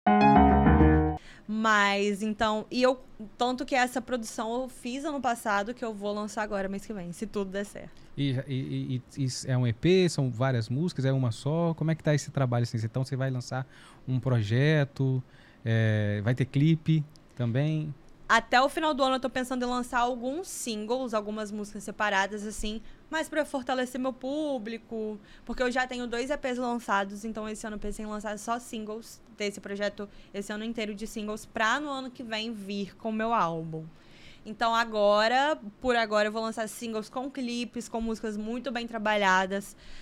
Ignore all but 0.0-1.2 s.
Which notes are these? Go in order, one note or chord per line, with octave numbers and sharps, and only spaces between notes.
G#3 F#5
C#3 G#5
C#2 F#5
C#2
D#2
D#3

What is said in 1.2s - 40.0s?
Mas então, e eu tanto que essa produção eu fiz ano passado que eu vou lançar agora mês que vem, se tudo der certo. E, e, e, e é um EP, são várias músicas, é uma só? Como é que tá esse trabalho assim? Então você vai lançar um projeto, é, vai ter clipe também? Até o final do ano eu tô pensando em lançar alguns singles, algumas músicas separadas, assim, mas para fortalecer meu público. Porque eu já tenho dois EPs lançados, então esse ano eu pensei em lançar só singles desse projeto, esse ano inteiro de singles, pra no ano que vem vir com meu álbum. Então agora, por agora, eu vou lançar singles com clipes, com músicas muito bem trabalhadas